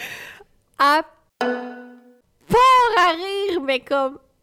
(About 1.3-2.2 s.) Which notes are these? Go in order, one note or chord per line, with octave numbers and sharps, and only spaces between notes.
B3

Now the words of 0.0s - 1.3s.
elle